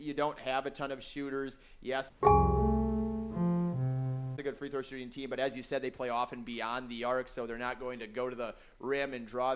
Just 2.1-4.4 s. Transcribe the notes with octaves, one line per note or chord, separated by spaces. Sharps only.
C2 F2 G4 G#4 G#5
A3
F3
C3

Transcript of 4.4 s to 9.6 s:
a good free throw shooting team, but as you said, they play often beyond the arc, so they're not going to go to the rim and draw